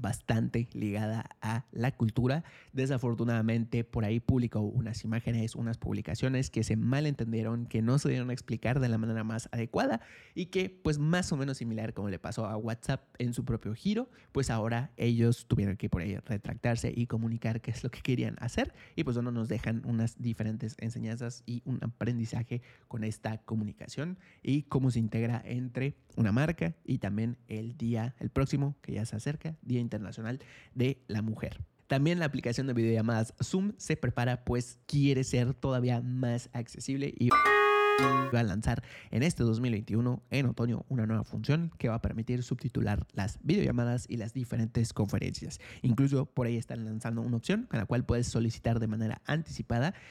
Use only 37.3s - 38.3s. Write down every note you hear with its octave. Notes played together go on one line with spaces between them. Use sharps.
D6 E6 F#6 C7
F#4 G#4 A#6
C3 F4 C#5